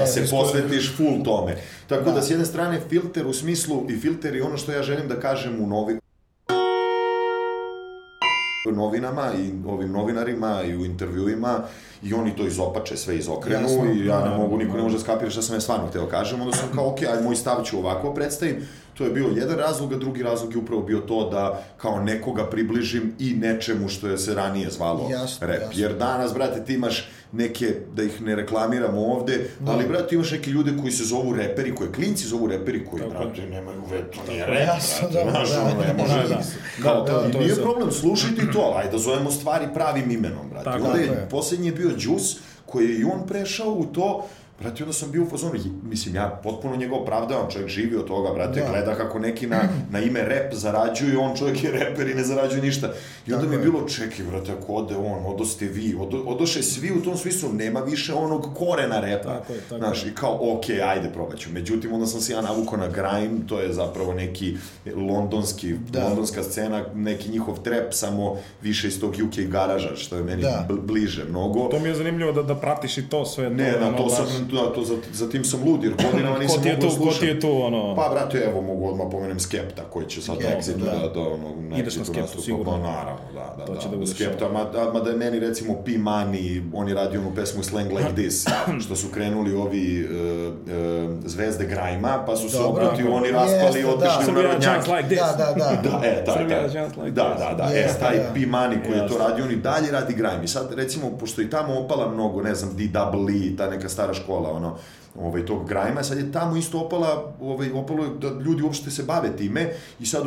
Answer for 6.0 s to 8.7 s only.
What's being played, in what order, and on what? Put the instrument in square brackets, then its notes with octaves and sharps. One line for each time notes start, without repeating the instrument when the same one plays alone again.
[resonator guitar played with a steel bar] F#4 [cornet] A#4 [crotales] F6
[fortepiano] B5 [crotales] C7 D7 F7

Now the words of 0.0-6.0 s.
da je se posvetiš full tome. Tako da. Da. s jedne strane filter u smislu, i filter je ono što ja želim da kažem u novi,